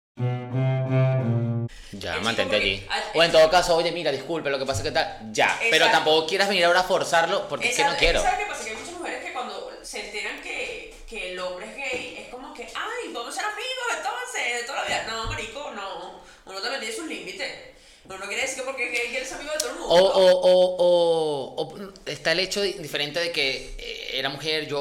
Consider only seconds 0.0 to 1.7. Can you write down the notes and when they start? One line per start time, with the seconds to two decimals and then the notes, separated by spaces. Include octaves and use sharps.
0.18 B2
0.53 C3
0.88 C3
1.22 A#2